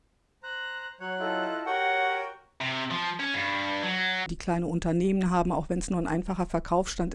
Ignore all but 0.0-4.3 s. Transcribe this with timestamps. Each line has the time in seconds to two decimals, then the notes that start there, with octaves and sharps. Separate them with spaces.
0.43 C5 A#5 F#6
1.00 F#3 C#5 F#6
1.19 E4 F4 A4 D#5 A5
1.66 F#4 G4 A#4 C#5 F#5 G5 C#6
2.61 C3
2.91 F3
3.20 C#4
3.34 G2
3.83 F#3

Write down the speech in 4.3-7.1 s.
die kleine Unternehmen haben, auch wenn es nur ein einfacher Verkaufsstand